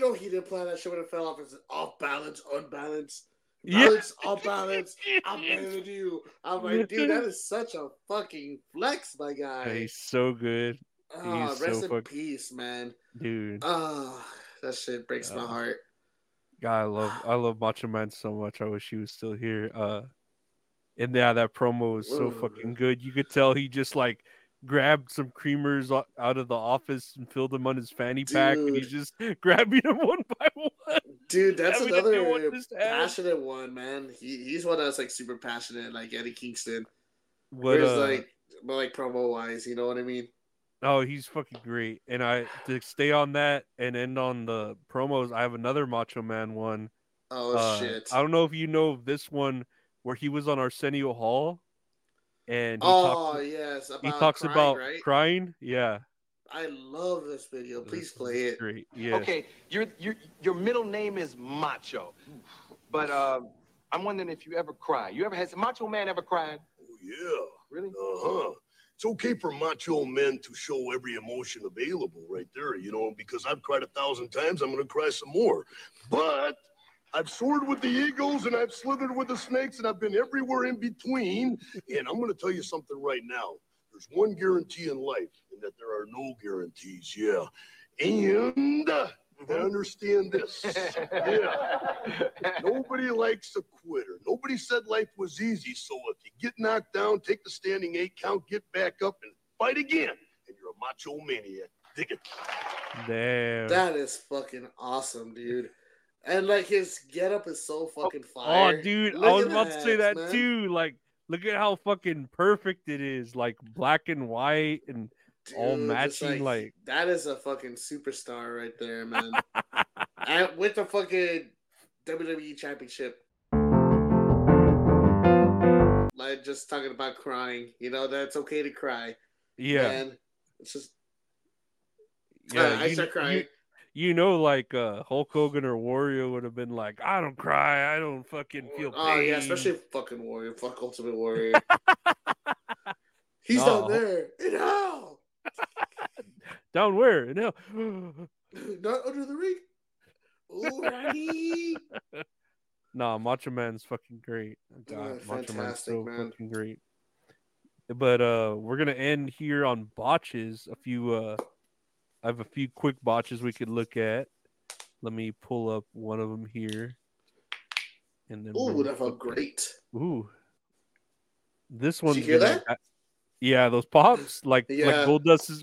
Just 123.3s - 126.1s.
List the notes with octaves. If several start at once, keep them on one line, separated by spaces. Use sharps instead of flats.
D2
C3 F3 A3
D2
C3 F3 A3
E1
E2 D3 F3
E1
E2 D3 F3
G2
F3 B3 F4
G2
F3 B3 F4
G1